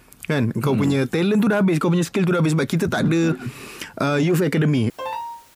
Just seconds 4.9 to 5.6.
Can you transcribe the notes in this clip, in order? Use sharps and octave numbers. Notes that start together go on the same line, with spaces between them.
C5
A5
A#5